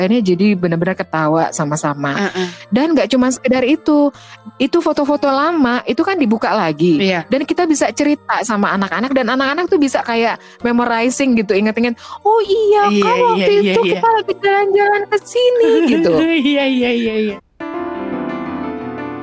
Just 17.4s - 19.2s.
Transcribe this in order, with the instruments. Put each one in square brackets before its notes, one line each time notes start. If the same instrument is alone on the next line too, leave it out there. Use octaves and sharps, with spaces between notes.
[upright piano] D4 [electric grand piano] E4
[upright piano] F2 [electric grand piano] F4
[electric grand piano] D4
[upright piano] G3 [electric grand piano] C4
[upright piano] E3 [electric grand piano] B3
[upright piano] D4
F2
A4
B2
D4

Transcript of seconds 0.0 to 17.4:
akhirnya jadi benar-benar ketawa sama-sama. Ah, ah. Dan nggak cuma sekedar itu. Itu foto-foto lama itu kan dibuka lagi Iya. dan kita bisa cerita sama anak-anak dan anak-anak tuh bisa kayak memorizing gitu inget-inget oh iya, Iya, kan waktu iya, iya, itu iya. kita lagi jalan-jalan ke sini gitu Iya iya iya iya.